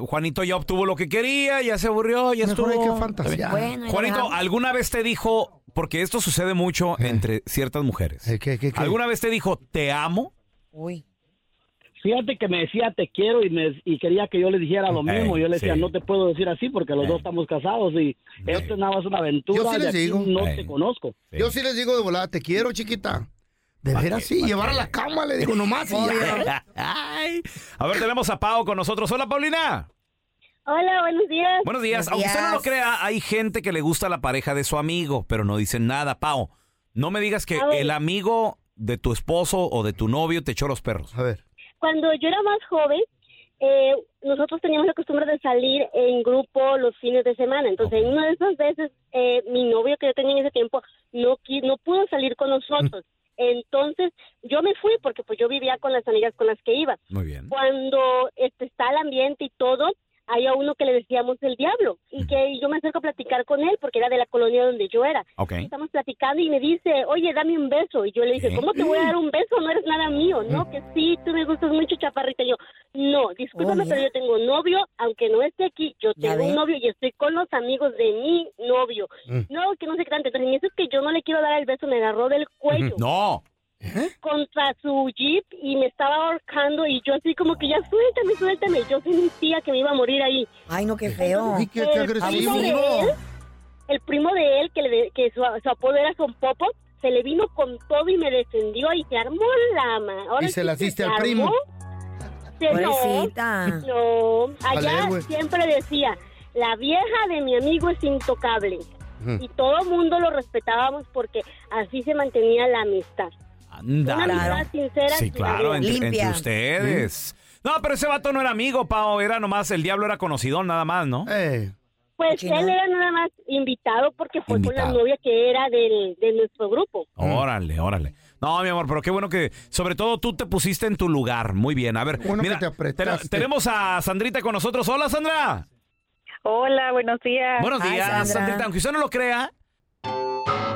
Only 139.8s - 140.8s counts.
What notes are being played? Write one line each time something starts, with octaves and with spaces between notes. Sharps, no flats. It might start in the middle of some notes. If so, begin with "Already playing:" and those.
C3 G4 A5
G#1 E2 A2 C#3 B3 D#6 E6